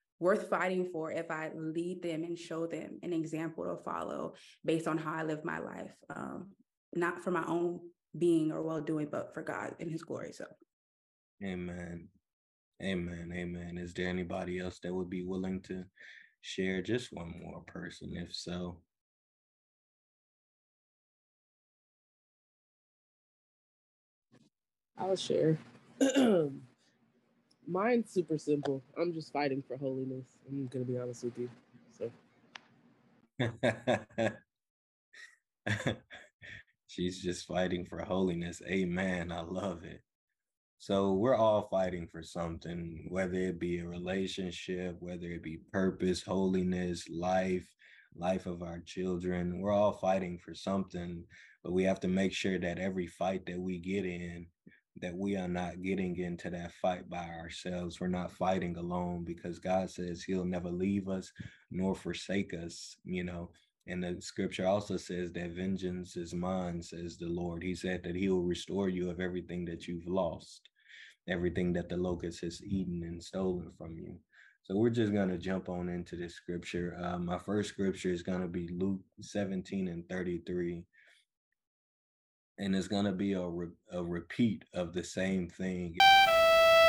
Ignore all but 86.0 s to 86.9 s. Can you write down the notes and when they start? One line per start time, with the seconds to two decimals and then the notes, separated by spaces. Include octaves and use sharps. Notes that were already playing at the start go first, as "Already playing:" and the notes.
Already playing: G5
86.27 E5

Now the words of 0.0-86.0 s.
worth fighting for if I lead them and show them an example to follow based on how I live my life, um, not for my own being or well doing, but for God and His glory. So, Amen. Amen. Amen. Is there anybody else that would be willing to share just one more person? If so, I'll share. Mine's super simple. I'm just fighting for holiness. I'm gonna be honest with you. So she's just fighting for holiness. Amen. I love it. So we're all fighting for something, whether it be a relationship, whether it be purpose, holiness, life, life of our children. We're all fighting for something, but we have to make sure that every fight that we get in, that we are not getting into that fight by ourselves. We're not fighting alone because God says he'll never leave us nor forsake us, you know. And the scripture also says that vengeance is mine, says the Lord. He said that he will restore you of everything that you've lost everything that the locust has eaten and stolen from you. So we're just going to jump on into this scripture. Uh, my first scripture is going to be Luke 17 and 33. And it's going to be a, re- a repeat of the same thing.